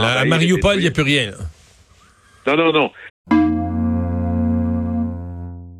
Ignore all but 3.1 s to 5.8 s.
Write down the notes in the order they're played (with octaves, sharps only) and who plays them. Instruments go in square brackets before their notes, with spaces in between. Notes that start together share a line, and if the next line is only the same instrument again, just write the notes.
[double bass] F2 [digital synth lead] A#3 [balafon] D#4